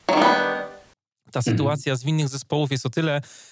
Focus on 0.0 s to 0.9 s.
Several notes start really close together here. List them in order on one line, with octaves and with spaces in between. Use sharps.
F#3 D#3 G3 B3 D4